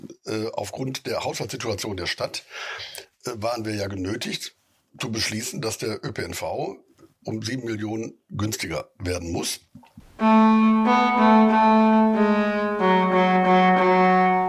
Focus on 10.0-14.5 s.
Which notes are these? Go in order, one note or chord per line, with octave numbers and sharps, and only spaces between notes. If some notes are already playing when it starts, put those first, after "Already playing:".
A3
B3
A3
A3
G#3
F#3
F#3
F#3
F#3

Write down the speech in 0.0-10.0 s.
Äh, aufgrund der Haushaltssituation der Stadt äh, waren wir ja genötigt zu beschließen, dass der ÖPNV um sieben Millionen günstiger werden muss.